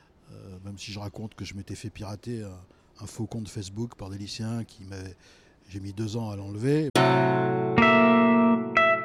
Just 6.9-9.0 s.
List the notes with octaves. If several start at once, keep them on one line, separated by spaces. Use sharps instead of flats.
A2 C3 F#3
A#3 E5
E5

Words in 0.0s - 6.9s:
euh, même si je raconte que je m'étais fait pirater un, un faux compte Facebook par des lycéens qui m'avaient. J'ai mis deux ans à l'enlever.